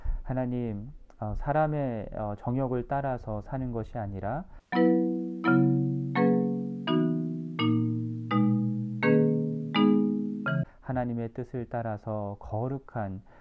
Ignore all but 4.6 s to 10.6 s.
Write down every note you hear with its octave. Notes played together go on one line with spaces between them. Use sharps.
F#3 B3 E4 B4
C#3 F#3 B3 E4
F#3 A#3 C#4 G#4 B4
E3 B3 D#4 F#4
A#2 A#3 D#4
B2 G#3 D#4
D#3 A#3 C#4 G#4 B4
G#3 B3 D#4 G#4
C#3 E3